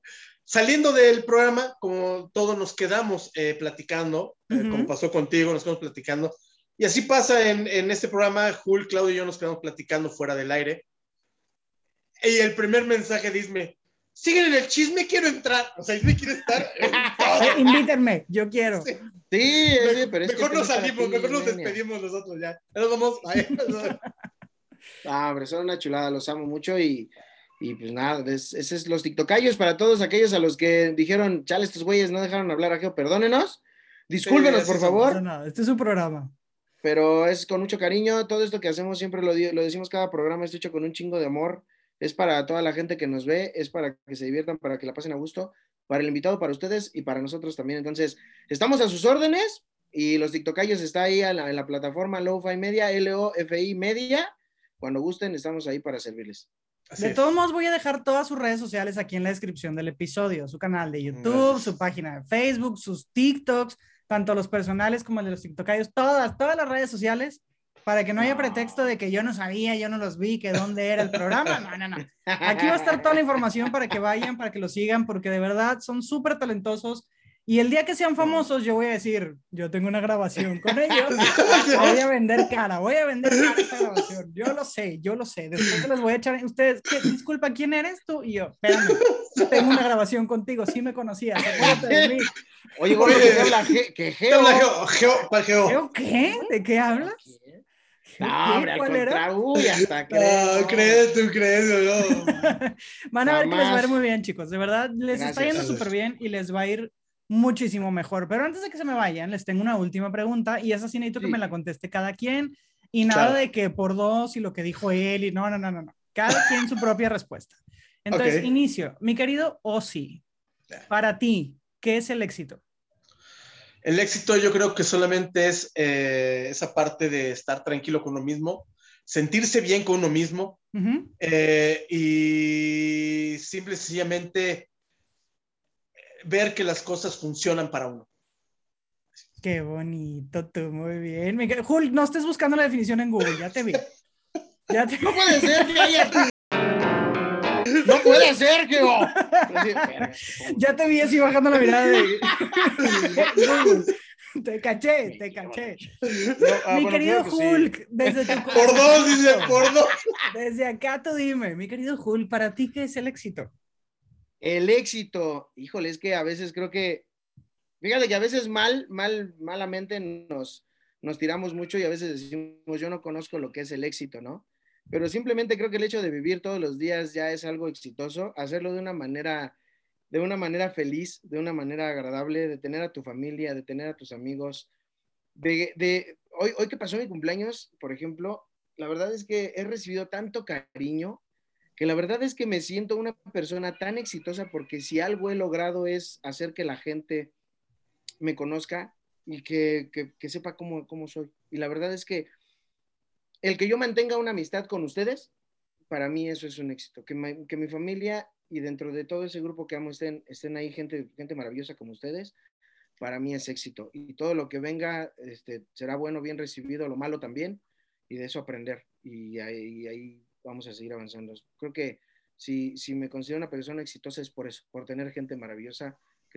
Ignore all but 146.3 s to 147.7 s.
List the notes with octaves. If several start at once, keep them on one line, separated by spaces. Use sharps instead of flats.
C#3 F#3 G3 A3 D#4
G#2 B2 D3 F3 A3
F3 F#3
G#2 A#3 E4 G#4 D5 A5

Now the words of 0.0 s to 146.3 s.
Saliendo del programa, como todos nos quedamos eh, platicando, eh, como pasó contigo, nos quedamos platicando, y así pasa en, en este programa, Jul, Claudio y yo nos quedamos platicando fuera del aire. Y el primer mensaje dice, siguen en el chisme, quiero entrar. O sea, Isme quiere estar. Invítenme, yo quiero. Sí, sí, pero es mejor que nos salimos, mejor nos despedimos nosotros ya. Nos vamos. ah, hombre, son una chulada, los amo mucho y, y pues nada, es, ese es los tiktokayos para todos aquellos a los que dijeron, chale, estos güeyes no dejaron hablar a Geo, perdónenos. Discúlpenos, por favor. No, este es su programa. Pero es con mucho cariño, todo esto que hacemos siempre lo, lo decimos cada programa, está hecho con un chingo de amor es para toda la gente que nos ve, es para que se diviertan, para que la pasen a gusto, para el invitado, para ustedes y para nosotros también. Entonces, estamos a sus órdenes y los TikTokayos está ahí en la, plataforma Lo-Fi Media, L-O-F-I Media. Cuando gusten, estamos ahí para servirles. de todos modos, voy a dejar todas sus redes sociales aquí en la descripción del episodio, su canal de YouTube, su página de Facebook, sus TikToks, tanto los personales como el de los TikTokayos, todas, todas las redes sociales para que no haya pretexto de que yo no sabía, yo no los vi, que dónde era el programa. No, no, no. Aquí va a estar toda la información para que vayan, para que lo sigan, porque de verdad son súper talentosos. Y el día que sean famosos, yo voy a decir, yo tengo una grabación con ellos, voy a vender cara, voy a vender cara esta grabación. Yo lo sé, yo lo sé. Después les voy a echar, ustedes, ¿qué? disculpa, ¿quién eres tú? Y yo, espérame, tengo una grabación contigo, sí me conocías, de mí. Oye, Oye, ¿qué habla? ¿Qué, Geo? Geo, Geo, ¿Geo qué? ¿De qué hablas? No, hombre, al contrario, uy, hasta creo. No, crees tú, crees, no. Van a ver que les va a ir muy bien, chicos. De verdad, les está yendo súper bien y les va a ir muchísimo mejor. Pero antes de que se me vayan, les tengo una última pregunta y esa sí necesito que me la conteste cada quien y nada de que por dos y lo que dijo él y no, no, no, no, no. Cada quien su propia respuesta. Entonces, inicio. Mi querido Ozzy, para ti, ¿qué es el éxito? El éxito yo creo que solamente es eh, esa parte de estar tranquilo con uno mismo, sentirse bien con uno mismo eh, y simple y sencillamente ver que las cosas funcionan para uno. Qué bonito, tú, muy bien. Jul, no estés buscando la definición en Google, ya te vi. No puede ser que haya...